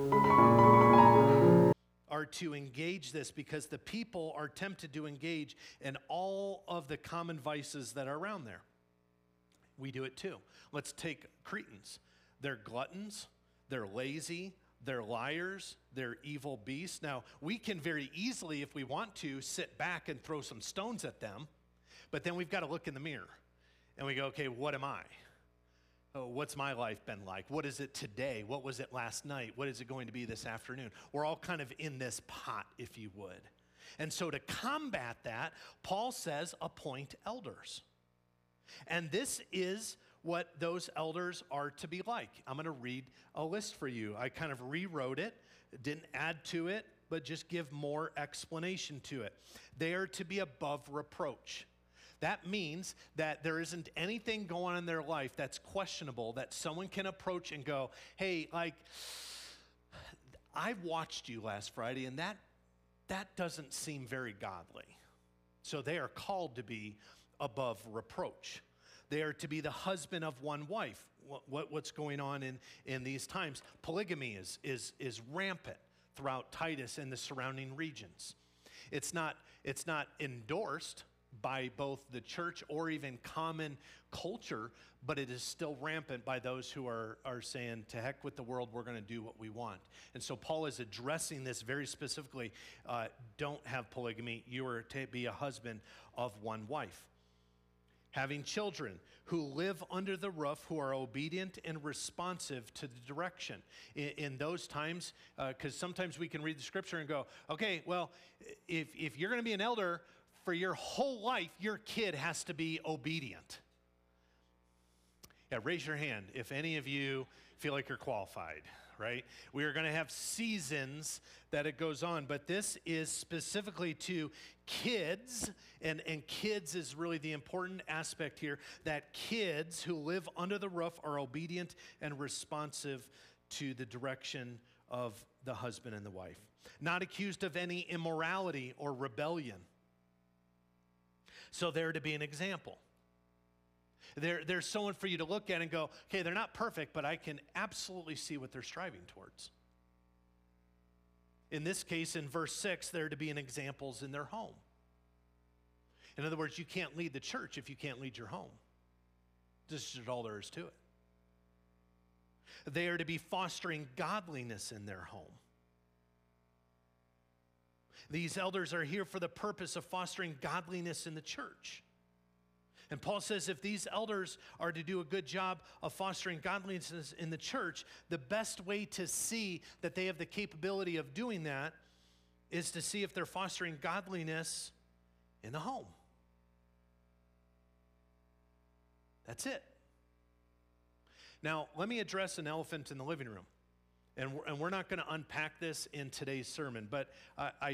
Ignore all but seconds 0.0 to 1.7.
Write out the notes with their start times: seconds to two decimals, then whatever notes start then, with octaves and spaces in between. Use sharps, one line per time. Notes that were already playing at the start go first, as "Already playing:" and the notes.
Already playing: C#3
0.12 G#3 B5
0.24 B5
0.30 C#6
0.38 A#2
0.59 B5
0.64 G#3 C#6
0.74 C#6
0.81 B5
0.90 A#2 G#5
0.98 A#5
1.15 C#3
1.41 F3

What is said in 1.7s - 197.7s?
are to engage this because the people are tempted to engage in all of the common vices that are around there. We do it too. Let's take Cretans. They're gluttons, they're lazy, they're liars, they're evil beasts. Now, we can very easily, if we want to, sit back and throw some stones at them, but then we've got to look in the mirror and we go, okay, what am I? Oh, what's my life been like? What is it today? What was it last night? What is it going to be this afternoon? We're all kind of in this pot, if you would. And so, to combat that, Paul says, appoint elders. And this is what those elders are to be like. I'm going to read a list for you. I kind of rewrote it, didn't add to it, but just give more explanation to it. They are to be above reproach. That means that there isn't anything going on in their life that's questionable that someone can approach and go, hey, like, I watched you last Friday and that, that doesn't seem very godly. So they are called to be above reproach. They are to be the husband of one wife. What, what, what's going on in, in these times? Polygamy is, is, is rampant throughout Titus and the surrounding regions. It's not, it's not endorsed by both the church or even common culture, but it is still rampant by those who are, are saying, to heck with the world, we're going to do what we want. And so Paul is addressing this very specifically. Uh, don't have polygamy. You are to be a husband of one wife having children who live under the roof, who are obedient and responsive to the direction. In, in those times, because uh, sometimes we can read the scripture and go, okay, well, if, if you're going to be an elder for your whole life, your kid has to be obedient. Yeah, raise your hand if any of you feel like you're qualified, right? We are going to have seasons that it goes on, but this is specifically to kids, and, and kids is really the important aspect here that kids who live under the roof are obedient and responsive to the direction of the husband and the wife, not accused of any immorality or rebellion. So they're to be an example. They're, they're someone for you to look at and go, okay, they're not perfect, but I can absolutely see what they're striving towards. In this case, in verse 6, they're to be an examples in their home. In other words, you can't lead the church if you can't lead your home. This is all there is to it. They are to be fostering godliness in their home. These elders are here for the purpose of fostering godliness in the church. And Paul says if these elders are to do a good job of fostering godliness in the church, the best way to see that they have the capability of doing that is to see if they're fostering godliness in the home. That's it. Now, let me address an elephant in the living room. And we're, and we're not going to unpack this in today's sermon, but I, I,